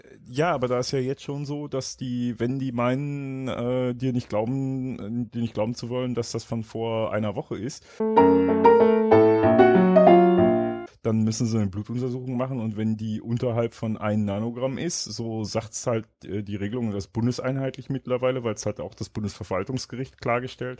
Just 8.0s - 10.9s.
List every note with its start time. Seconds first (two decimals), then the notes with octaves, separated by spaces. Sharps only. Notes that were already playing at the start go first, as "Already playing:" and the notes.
Already playing: A3
8.16 F#2 A#4 A#5
8.48 A3
8.64 A#4 A#5
8.80 A3
9.11 A2 A4 A5
9.43 A#1
9.59 F#4 F#5
9.75 F#3
9.96 D#5
10.06 F#3 F4 F5
10.38 A#1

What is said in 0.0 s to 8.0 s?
Ja, aber da ist ja jetzt schon so, dass die, wenn die meinen, äh, dir nicht glauben, äh, dir nicht glauben zu wollen, dass das von vor einer Woche ist,